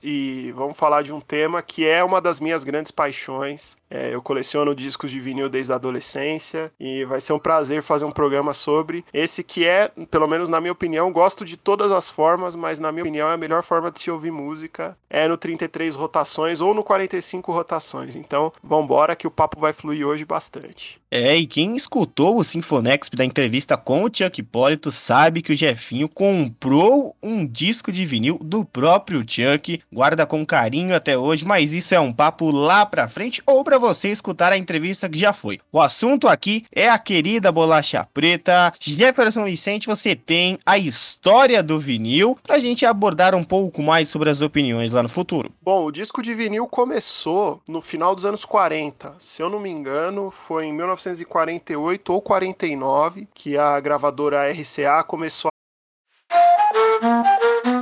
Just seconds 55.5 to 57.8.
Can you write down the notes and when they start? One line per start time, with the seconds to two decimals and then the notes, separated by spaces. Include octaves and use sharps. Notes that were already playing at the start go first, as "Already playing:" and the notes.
56.32 F5
56.58 G#5
56.73 A4
57.02 A#3
57.24 G5
57.40 A#4
57.64 B3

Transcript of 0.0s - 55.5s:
E vamos falar de um tema que é uma das minhas grandes paixões. É, eu coleciono discos de vinil desde a adolescência e vai ser um prazer fazer um programa sobre esse que é, pelo menos na minha opinião, gosto de todas as formas, mas na minha opinião é a melhor forma de se ouvir música é no 33 rotações ou no 45 rotações. Então, vambora que o papo vai fluir hoje bastante. É, e quem escutou o Sinfonexp da entrevista com o Chuck Hipólito sabe que o Jefinho comprou um disco de vinil do próprio Chuck, guarda com carinho até hoje, mas isso é um papo lá pra frente ou pra você escutar a entrevista que já foi. O assunto aqui é a querida bolacha preta. Jefferson Vicente, você tem a história do vinil pra gente abordar um pouco mais sobre as opiniões lá no futuro. Bom, o disco de vinil começou no final dos anos 40. Se eu não me engano, foi em 1948 ou 49 que a gravadora RCA começou